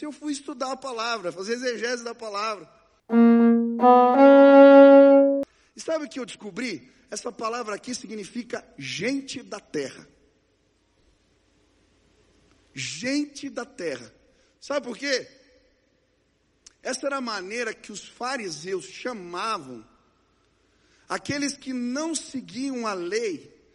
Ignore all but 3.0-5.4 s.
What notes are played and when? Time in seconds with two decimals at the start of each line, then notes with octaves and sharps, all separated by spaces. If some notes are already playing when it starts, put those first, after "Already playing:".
3.11 A#3
3.81 B3
4.17 C#4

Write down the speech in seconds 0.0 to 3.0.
Eu fui estudar a palavra, fazer exegese da palavra.